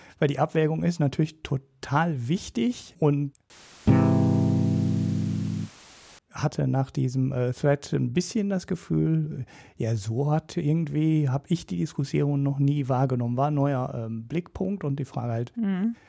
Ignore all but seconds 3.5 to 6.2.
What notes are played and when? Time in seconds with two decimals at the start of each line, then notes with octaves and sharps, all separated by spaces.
3.87 G#2 C3 E3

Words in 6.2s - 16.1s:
hatte nach diesem äh, Thread ein bisschen das Gefühl, ja, so hat irgendwie, habe ich die Diskussion noch nie wahrgenommen. War ein neuer ähm, Blickpunkt und die Frage halt, mhm.